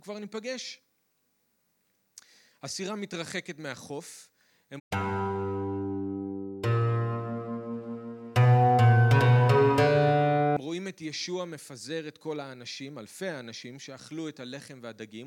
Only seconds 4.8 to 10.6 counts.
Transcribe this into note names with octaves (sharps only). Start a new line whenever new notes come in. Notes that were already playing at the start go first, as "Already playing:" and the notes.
G2
A#2
B2
A#2
C#3
B2
C#3
D3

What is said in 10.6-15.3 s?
רואים את ישוע מפזר את כל האנשים, אלפי האנשים שאכלו את הלחם והדגים,